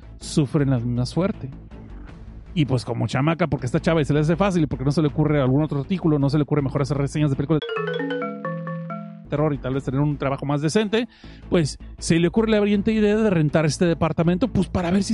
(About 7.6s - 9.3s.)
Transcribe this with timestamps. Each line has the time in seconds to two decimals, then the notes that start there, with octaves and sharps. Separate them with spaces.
7.62 A#4
7.69 A4
7.76 E3 G#4
7.87 B4
7.94 A#4
7.99 C#4
8.10 B4
8.22 G#3
8.45 E3
8.67 E3
8.90 G#3